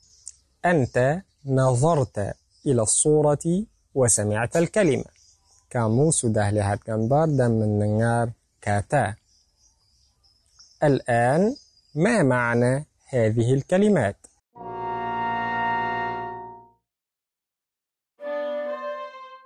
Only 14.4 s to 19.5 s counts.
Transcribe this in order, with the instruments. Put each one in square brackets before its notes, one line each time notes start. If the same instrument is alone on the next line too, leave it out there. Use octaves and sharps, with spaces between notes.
[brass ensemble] A#1 B2 A#3 F#4 F5 A#5
[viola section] B3 D4 [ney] D5
[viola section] C5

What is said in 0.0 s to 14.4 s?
أنت نظرت إلى الصورة وسمعت الكلمة. Kamu sudah lihat gambar dan mendengar kata. الآن ما معنى هذه الكلمات؟